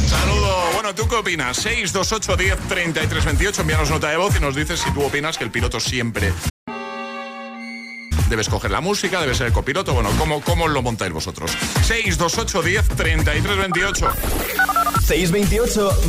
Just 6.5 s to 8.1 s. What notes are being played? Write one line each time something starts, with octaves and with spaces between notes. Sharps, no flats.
A#3 G4 C#5
C7 C#7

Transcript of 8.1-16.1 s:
debe escoger la música, debe ser el copiloto. Bueno, ¿cómo, cómo lo montáis vosotros? 628 10 33 28. 628